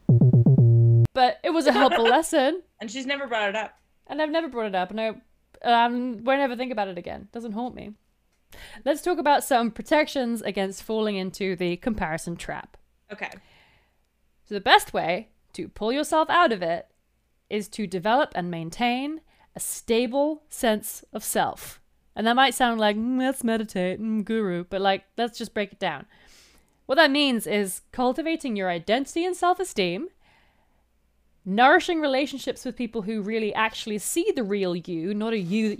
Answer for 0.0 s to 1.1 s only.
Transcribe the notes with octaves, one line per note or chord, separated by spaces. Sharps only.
A#2
B2
A#2
C3
A#2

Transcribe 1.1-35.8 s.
But it was a helpful lesson. and she's never brought it up. And I've never brought it up, and I um, won't ever think about it again. Doesn't haunt me. Let's talk about some protections against falling into the comparison trap. Okay. So, the best way to pull yourself out of it is to develop and maintain a stable sense of self. And that might sound like, mm, let's meditate, mm, guru, but like, let's just break it down. What that means is cultivating your identity and self esteem, nourishing relationships with people who really actually see the real you, not a you that